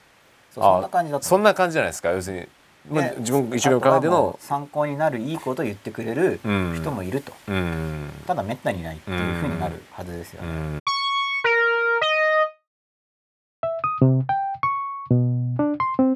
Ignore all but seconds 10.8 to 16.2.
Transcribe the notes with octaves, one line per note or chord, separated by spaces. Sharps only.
C#6
A#4
D#5
E5
D#6
C3
G5
C#6
B2
D4
C6
C4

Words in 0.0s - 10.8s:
そんな感じだとそんな感じじゃないですか？要するに、まあで自分が一緒に考えてあとはものう参考になるいいことを言ってくれるうん。人もいると、うん。ただめったにいないっていうふうになるはずですよね、うん。